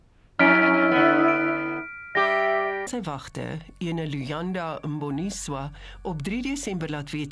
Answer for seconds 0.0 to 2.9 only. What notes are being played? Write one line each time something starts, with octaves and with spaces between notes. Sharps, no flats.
F2 C#4 E4 F6 B6 D7
D3 B3
D7
G3 G4 E5 A#6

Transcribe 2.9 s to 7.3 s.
sy wagte, ene Luyanda Mboniswa, op 3 Desember laat weet